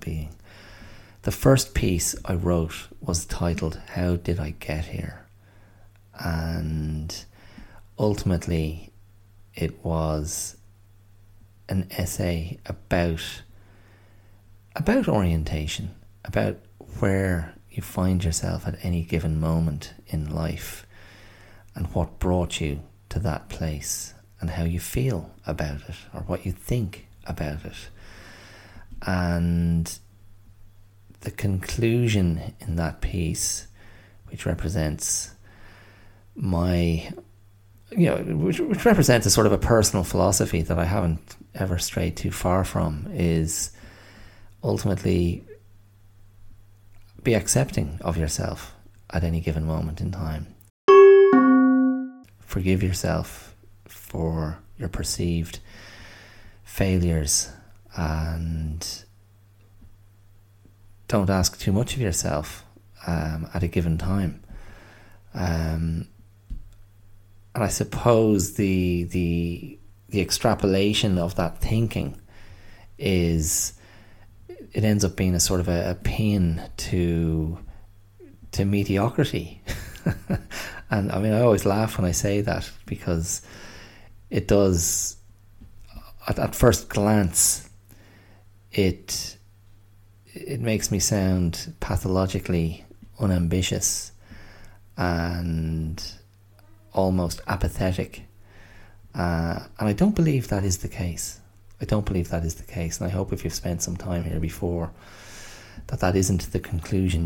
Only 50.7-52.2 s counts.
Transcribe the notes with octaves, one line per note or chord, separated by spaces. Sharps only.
G4 C#6
C4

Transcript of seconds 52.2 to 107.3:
Forgive yourself for your perceived failures and don't ask too much of yourself um, at a given time. Um, and I suppose the the the extrapolation of that thinking is it ends up being a sort of a, a pin to to mediocrity. and I mean, I always laugh when I say that because it does. At, at first glance, it it makes me sound pathologically unambitious and almost apathetic. Uh, and I don't believe that is the case. I don't believe that is the case. And I hope if you've spent some time here before, that that isn't the conclusion